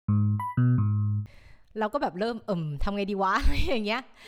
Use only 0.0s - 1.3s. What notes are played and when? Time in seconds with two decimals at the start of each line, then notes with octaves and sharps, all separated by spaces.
0.08 G#2
0.40 B5
0.57 B2
0.78 G#2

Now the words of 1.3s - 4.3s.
เราก็แบบเริ่มเอิ่มทำไงดีวะอะไรอย่างเงี้ย